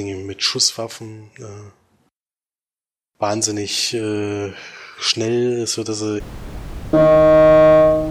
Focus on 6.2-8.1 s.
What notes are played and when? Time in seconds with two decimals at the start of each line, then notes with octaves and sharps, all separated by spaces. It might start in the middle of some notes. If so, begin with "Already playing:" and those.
6.93 D#3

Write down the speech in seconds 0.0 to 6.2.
Dingen mit Schusswaffen. Äh, wahnsinnig äh, schnell, so dass sie